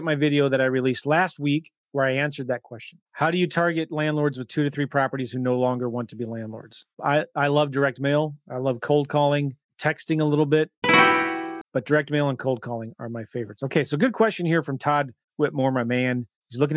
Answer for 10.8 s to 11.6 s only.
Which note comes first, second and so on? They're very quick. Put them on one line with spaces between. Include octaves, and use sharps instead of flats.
B4 E4 F#4 G4